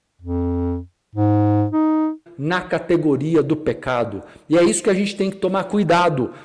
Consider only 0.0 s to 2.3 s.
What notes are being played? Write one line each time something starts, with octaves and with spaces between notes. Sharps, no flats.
F2
G#2
D#4